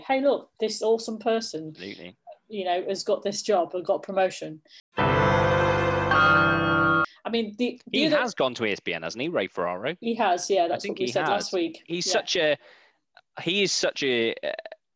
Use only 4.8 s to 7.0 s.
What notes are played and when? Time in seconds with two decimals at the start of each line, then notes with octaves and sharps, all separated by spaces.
4.98 G1 C2 F4 A4 B4 C5 E5
6.11 E3 D4 G5 C#6 D#6 F6